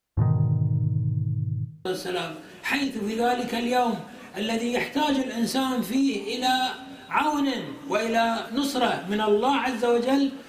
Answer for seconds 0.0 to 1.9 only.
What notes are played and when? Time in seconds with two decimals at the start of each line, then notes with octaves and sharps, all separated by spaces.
0.17 G#2 B2 D3 D#3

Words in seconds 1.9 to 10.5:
والسلام. حيث في ذلك اليوم الذي يحتاج الإنسان فيه إلى عون وإلى نصرة من الله عز وجل